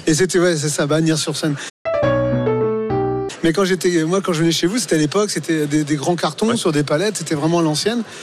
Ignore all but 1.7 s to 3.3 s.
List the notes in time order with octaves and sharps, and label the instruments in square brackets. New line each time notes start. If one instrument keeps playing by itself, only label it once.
[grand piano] E5
D5
B1 C#5
B2
A4
A3
B1 G4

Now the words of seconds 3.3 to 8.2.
Mais quand j'étais, moi, quand je venais chez vous, c'était à l'époque, c'était des, des grands cartons Ouais. sur des palettes, c'était vraiment à l'ancienne.